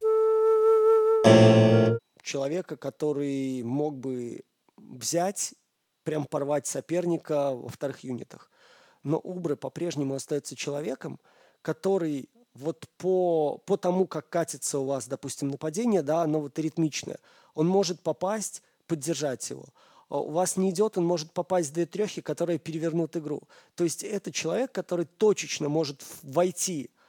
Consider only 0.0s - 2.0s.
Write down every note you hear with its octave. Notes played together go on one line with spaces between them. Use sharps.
A4
A#1 A2 C3
A#4